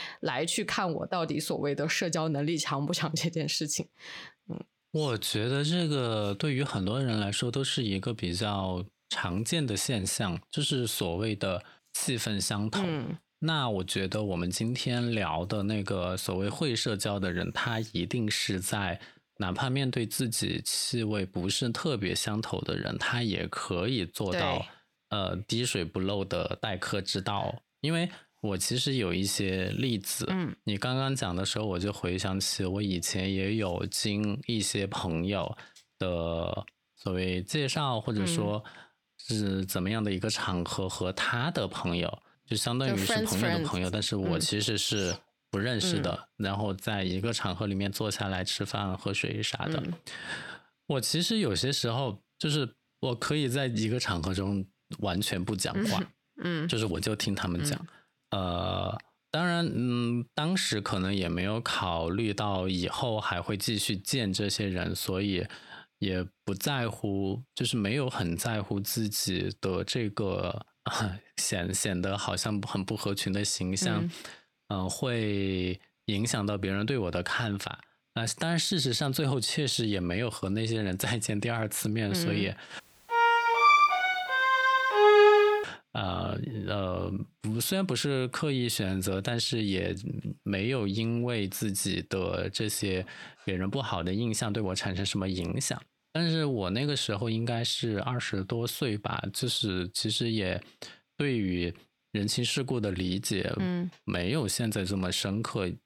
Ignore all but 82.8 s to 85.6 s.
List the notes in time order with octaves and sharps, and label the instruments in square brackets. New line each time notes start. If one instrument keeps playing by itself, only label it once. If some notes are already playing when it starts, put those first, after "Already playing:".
[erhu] A#4
D6
F#5
C5
G#4